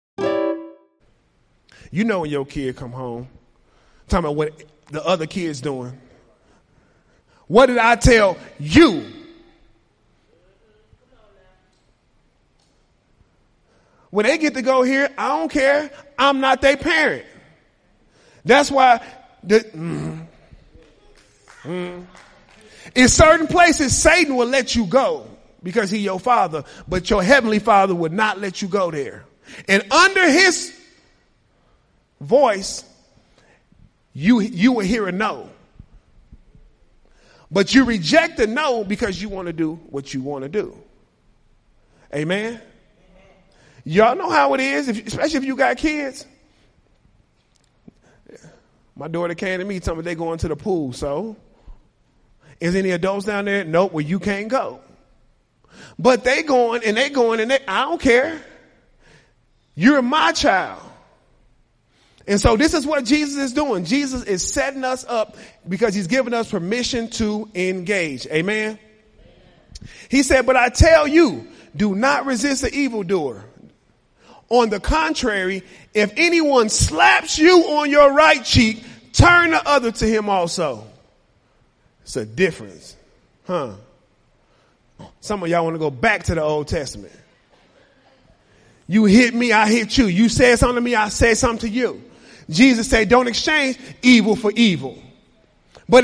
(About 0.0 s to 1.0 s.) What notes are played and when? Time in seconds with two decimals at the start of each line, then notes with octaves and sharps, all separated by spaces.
0.18 G4
0.21 E4
0.23 C#5
0.26 D5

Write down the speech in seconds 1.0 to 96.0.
You know when your kid come home, talking about what the other kid's doing. What did I tell you? When they get to go here, I don't care. I'm not their parent. That's why the, mm, mm. in certain places, Satan will let you go because he your father, but your heavenly father would not let you go there. And under his voice, you, you will hear a no. But you reject the no because you want to do what you want to do. Amen. Y'all know how it is, if, especially if you got kids. My daughter came to me, told me they going to the pool. So, is any adults down there? Nope. Well, you can't go. But they going and they going and they, I don't care. You're my child. And so this is what Jesus is doing. Jesus is setting us up because he's giving us permission to engage. Amen. He said, but I tell you, do not resist the evildoer. On the contrary, if anyone slaps you on your right cheek, turn the other to him also. It's a difference. Huh? Some of y'all want to go back to the Old Testament. You hit me, I hit you. You said something to me, I said something to you. Jesus said, don't exchange evil for evil, but